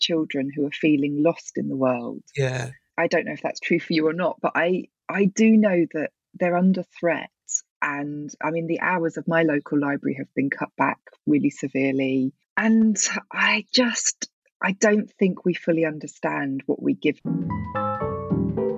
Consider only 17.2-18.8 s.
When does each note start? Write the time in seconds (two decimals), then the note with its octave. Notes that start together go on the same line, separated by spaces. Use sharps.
17.25 D#3 E3 F#3 A#3 C#4
17.46 E2 G#2 B5
17.75 G#2 C5 G#5 D6 E6 A6
18.00 C2 F#2 A4 D5 C#6
18.30 D#2 A2 D#3 F3 G3 C#4
18.57 A3 G4 A#4 B4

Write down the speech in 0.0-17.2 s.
children who are feeling lost in the world Yeah. I don't know if that's true for you or not, but I I do know that they're under threat. And I mean, the hours of my local library have been cut back really severely. And I just I don't think we fully understand what we give